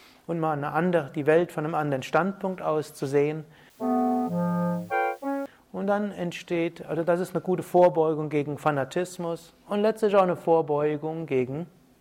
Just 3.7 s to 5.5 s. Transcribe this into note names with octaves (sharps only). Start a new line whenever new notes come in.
C3 A3 B3
G#2 F3
F4 A4 B4 C#5 F5 G5
C#4